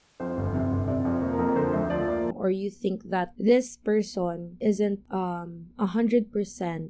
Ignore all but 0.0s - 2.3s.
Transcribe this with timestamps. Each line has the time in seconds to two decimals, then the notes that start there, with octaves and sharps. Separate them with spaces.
0.20 F2 C5
0.37 G1
0.54 C3
0.71 G1
0.88 C3 D5
1.05 F2
1.11 C5
1.21 A#3
1.33 A#4
1.39 F2
1.56 D3 C5
1.73 D2
1.90 F3 D5
2.07 A#3